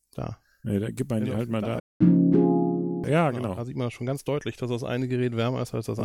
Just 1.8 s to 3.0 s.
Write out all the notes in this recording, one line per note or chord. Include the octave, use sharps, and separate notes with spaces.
C#3 F3 A#3 D#4
F3 C4 F4 G#4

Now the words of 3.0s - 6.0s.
sieht Ja, man- genau. Da sieht man schon ganz deutlich, dass das eine Gerät wärmer ist als das Und